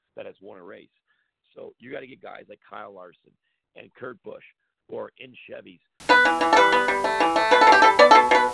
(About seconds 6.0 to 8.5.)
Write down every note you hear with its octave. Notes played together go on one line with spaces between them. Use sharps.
B3 B4
E3
E3
A4
G3 B4
B3
G3
A3
E3
A3
B2 B4
A4
B2
G4
G3 A4
B3 D5
A4
B2
B2 B4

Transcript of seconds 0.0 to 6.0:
that has won a race. So you got to get guys like Kyle Larson and Kurt Busch who are in Chevys